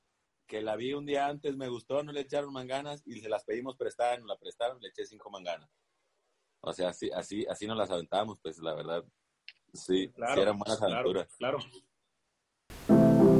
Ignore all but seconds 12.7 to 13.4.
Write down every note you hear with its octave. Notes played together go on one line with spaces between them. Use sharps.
C3 E3 A3
C3 E3 G3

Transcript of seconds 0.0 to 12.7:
que la vi un día antes, me gustó, no le echaron manganas y se las pedimos prestar, nos la prestaron, le eché cinco manganas. O sea, así, así, así nos las aventábamos, pues la verdad, sí, sí eran buenas aventuras. Claro.